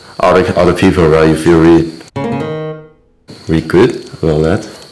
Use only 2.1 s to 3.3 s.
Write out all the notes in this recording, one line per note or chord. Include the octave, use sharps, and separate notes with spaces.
C#3
A#3
C#3
D#3